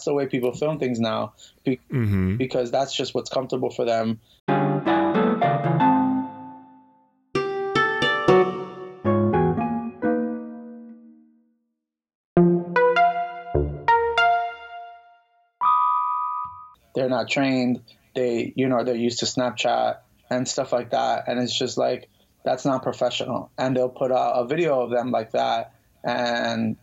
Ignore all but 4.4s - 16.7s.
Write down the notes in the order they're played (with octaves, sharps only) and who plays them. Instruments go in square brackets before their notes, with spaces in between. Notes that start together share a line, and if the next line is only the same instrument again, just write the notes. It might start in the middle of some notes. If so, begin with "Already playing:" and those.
[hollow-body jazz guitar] D3 G3 C#4 F4 G#4
G2 E4 D5 F#5 G#5
F#3 G#3 A#3 B3 A4 C5
D#2 C#3 A#4 D5 F5
C#3 E3 F4
G#2 C4 A5
[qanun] G4
A4
D5
F#3
[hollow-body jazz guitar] G#2 F4 C#5
E2 F#4 G#4 G5 G#5
A#3 G#5
A#3 D#4 B4
[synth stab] F3
B4
F5
D2
A#4
F5
[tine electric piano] B5 D6 D#6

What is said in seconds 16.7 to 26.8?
They're not trained. They, you know, they're used to Snapchat and stuff like that, and it's just like that's not professional. And they'll put out a video of them like that, and